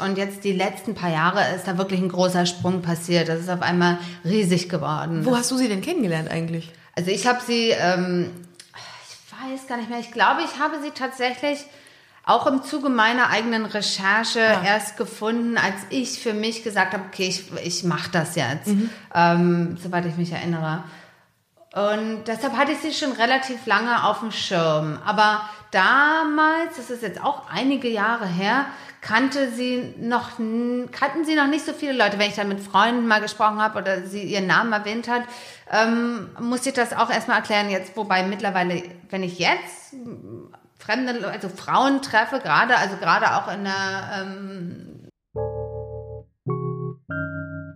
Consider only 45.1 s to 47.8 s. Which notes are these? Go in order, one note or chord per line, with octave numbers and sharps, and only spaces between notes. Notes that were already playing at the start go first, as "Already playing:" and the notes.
D2 A2 A4 C5 D5 G#5
C3 E3 F#4 G#4 C#6
F#2 D#3 C#4 D#5 F6 G6